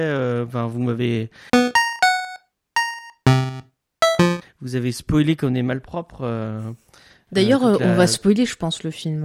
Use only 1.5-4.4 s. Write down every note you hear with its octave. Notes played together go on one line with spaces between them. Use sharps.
B3
A#5
F#5
A#5
C3
E5
F3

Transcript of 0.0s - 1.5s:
Euh, enfin, vous m'avez,